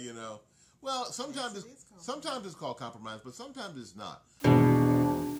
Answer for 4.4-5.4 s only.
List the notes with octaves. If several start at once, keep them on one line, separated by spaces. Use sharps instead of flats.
G#1 E2 B2 D4